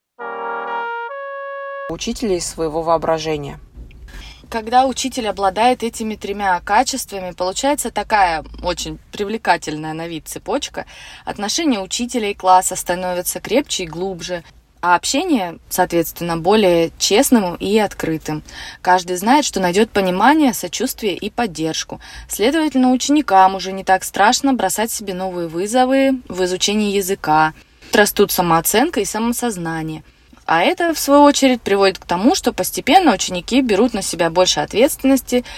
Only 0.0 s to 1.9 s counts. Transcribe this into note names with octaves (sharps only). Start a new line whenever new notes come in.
G3 A#3 C#4 A#4
A#4
C#5